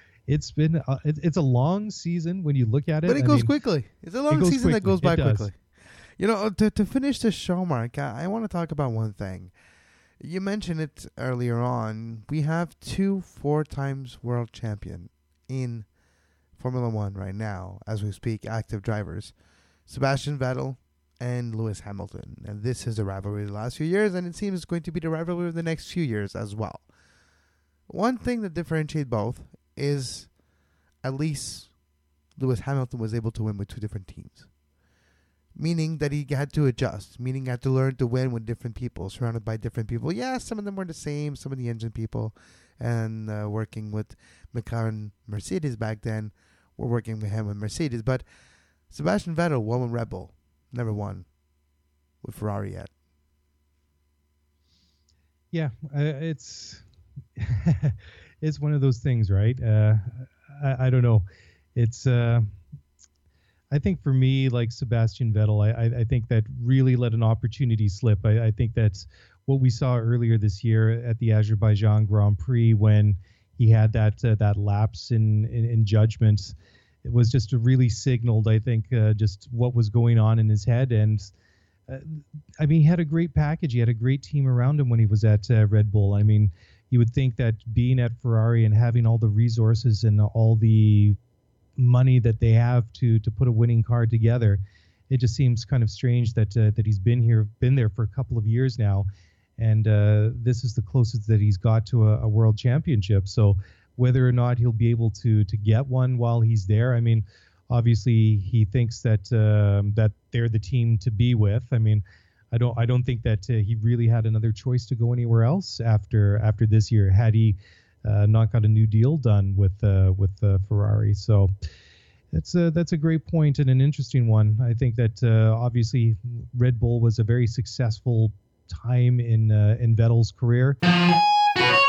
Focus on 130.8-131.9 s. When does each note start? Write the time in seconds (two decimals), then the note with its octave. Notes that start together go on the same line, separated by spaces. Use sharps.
130.83 F3
131.09 G#5
131.56 F#4 B4
131.70 C#5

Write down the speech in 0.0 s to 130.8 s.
it's been uh, it, it's a long season when you look at it. But it I goes mean, quickly. It's a long goes season that goes by quickly. You know, to to finish the show, Mark, I, I want to talk about one thing. You mentioned it earlier on. We have two four times world champion in Formula One right now, as we speak, active drivers. Sebastian Vettel and Lewis Hamilton. And this is the rivalry of the last few years, and it seems it's going to be the rivalry of the next few years as well. One thing that differentiates both is at least Lewis Hamilton was able to win with two different teams. Meaning that he had to adjust, meaning he had to learn to win with different people, surrounded by different people. Yeah, some of them were the same, some of the engine people, and uh, working with McLaren Mercedes back then, were working with him with Mercedes. But Sebastian Vettel won with Red Bull, never won with Ferrari yet. yeah, uh, it's it's one of those things, right? Uh, I, I don't know. It's uh, I think for me, like Sebastian Vettel, I, I, think that really let an opportunity slip. I, I think that's what we saw earlier this year at the Azerbaijan Grand Prix when he had that uh, that lapse in, in in judgment. It was just really signaled, I think, uh, just what was going on in his head and. Uh, I mean, he had a great package. He had a great team around him when he was at uh, Red Bull. I mean, you would think that being at Ferrari and having all the resources and all the money that they have to to put a winning car together, it just seems kind of strange that uh, that he's been here, been there for a couple of years now, and uh, this is the closest that he's got to a, a world championship. So whether or not he'll be able to to get one while he's there, I mean, obviously he thinks that um, that they're the team to be with. I mean. I don't. I don't think that uh, he really had another choice to go anywhere else after after this year. Had he uh, not got a new deal done with uh, with uh, Ferrari, so that's a that's a great point and an interesting one. I think that uh, obviously Red Bull was a very successful time in in Vettel's career,